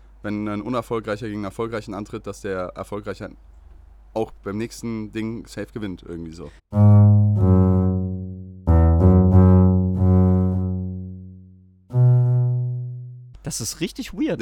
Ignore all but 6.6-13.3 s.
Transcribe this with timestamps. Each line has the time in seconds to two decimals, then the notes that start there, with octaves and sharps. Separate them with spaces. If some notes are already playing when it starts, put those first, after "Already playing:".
6.73 G#2
7.38 F#2
8.68 E2
9.01 F#2
9.32 F#2
9.98 F#2
11.92 B2